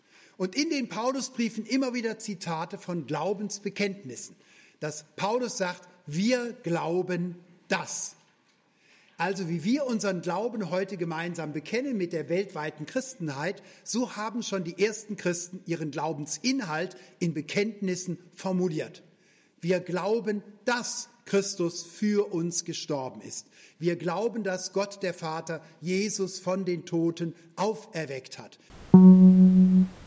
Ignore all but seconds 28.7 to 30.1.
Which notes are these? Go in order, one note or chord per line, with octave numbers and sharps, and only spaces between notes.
F#3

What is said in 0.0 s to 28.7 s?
Und in den Paulusbriefen immer wieder Zitate von Glaubensbekenntnissen, dass Paulus sagt, wir glauben das. Also wie wir unseren Glauben heute gemeinsam bekennen mit der weltweiten Christenheit, so haben schon die ersten Christen ihren Glaubensinhalt in Bekenntnissen formuliert. Wir glauben, dass Christus für uns gestorben ist. Wir glauben, dass Gott der Vater Jesus von den Toten auferweckt hat.